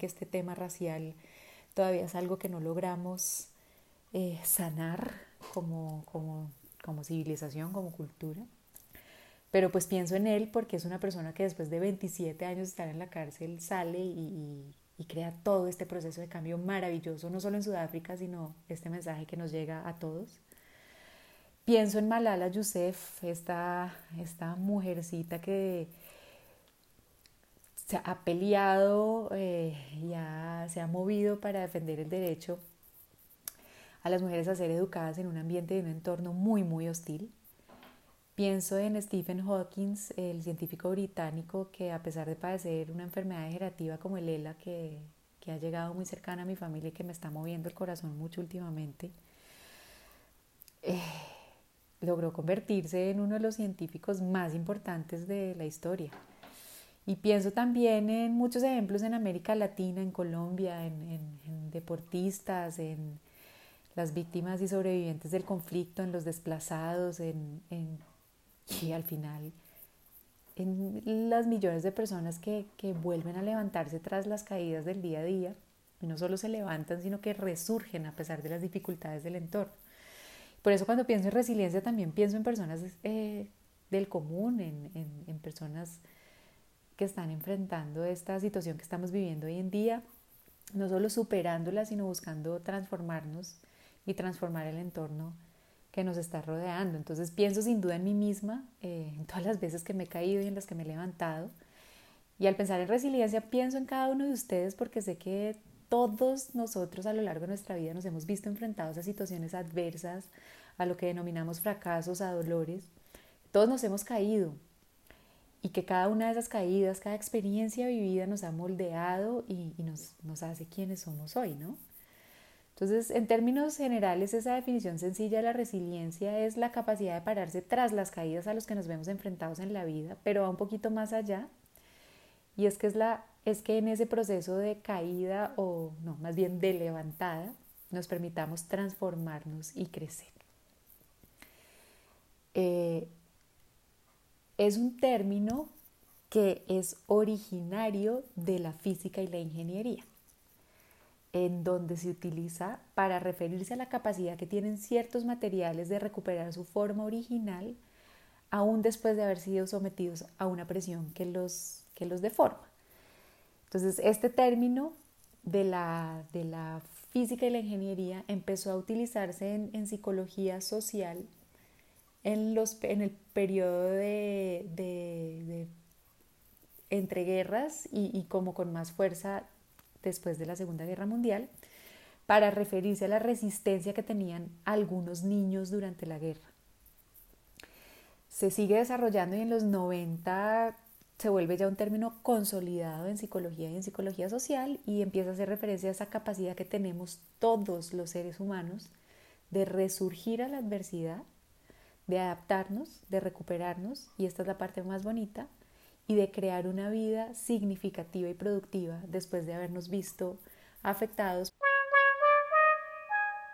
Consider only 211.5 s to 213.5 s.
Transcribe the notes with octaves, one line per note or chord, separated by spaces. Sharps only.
C#5
C#5
D5
D#5
G#5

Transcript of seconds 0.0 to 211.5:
este tema racial todavía es algo que no logramos eh, sanar como, como, como civilización, como cultura. Pero pues pienso en él porque es una persona que después de 27 años de estar en la cárcel sale y, y crea todo este proceso de cambio maravilloso, no solo en Sudáfrica, sino este mensaje que nos llega a todos. Pienso en Malala Yousef, esta, esta mujercita que se ha peleado eh, y se ha movido para defender el derecho a las mujeres a ser educadas en un ambiente y un entorno muy, muy hostil. Pienso en Stephen Hawking, el científico británico que a pesar de padecer una enfermedad degenerativa como el ELA, que, que ha llegado muy cercana a mi familia y que me está moviendo el corazón mucho últimamente, eh, logró convertirse en uno de los científicos más importantes de la historia. Y pienso también en muchos ejemplos en América Latina, en Colombia, en deportistas, en las víctimas y sobrevivientes del conflicto, en los desplazados, en, y al final en las millones de personas que, que, vuelven a levantarse tras las caídas del día a día no solo se levantan, sino que resurgen a pesar de las dificultades del entorno. Por eso cuando pienso en resiliencia también pienso en personas eh, del común, en, en, en personas que están enfrentando esta situación que estamos viviendo hoy en día, no solo superándola, sino buscando transformarnos y transformar el entorno que nos está rodeando. Entonces pienso sin duda en mí misma, eh, en todas las veces que me he caído y en las que me he levantado. Y al pensar en resiliencia pienso en cada uno de ustedes porque sé que todos nosotros a lo largo de nuestra vida nos hemos visto enfrentados a situaciones adversas, a lo que denominamos fracasos, a dolores. Todos nos hemos caído y que cada una de esas caídas, cada experiencia vivida nos ha moldeado y, nos, nos hace quienes somos hoy, ¿no? Entonces, en términos generales, esa definición sencilla de la resiliencia es la capacidad de pararse tras las caídas a los que nos vemos enfrentados en la vida, pero va un poquito más allá. Y es que, es, la, es que en ese proceso de caída, o no, más bien de levantada, nos permitamos transformarnos y crecer. Eh, es un término que es originario de la física y la ingeniería en donde se utiliza para referirse a la capacidad que tienen ciertos materiales de recuperar su forma original aún después de haber sido sometidos a una presión que los, que los deforma. Entonces, este término de la, de la física y la ingeniería empezó a utilizarse en, psicología social en, los, en el periodo de, de, entre guerras y, y como con más fuerza después de la Segunda Guerra Mundial, para referirse a la resistencia que tenían algunos niños durante la guerra. Se sigue desarrollando y en los 90 se vuelve ya un término consolidado en psicología y en psicología social y empieza a hacer referencia a esa capacidad que tenemos todos los seres humanos de resurgir a la adversidad, de adaptarnos, de recuperarnos, y esta es la parte más bonita, y de crear una vida significativa y productiva después de habernos visto afectados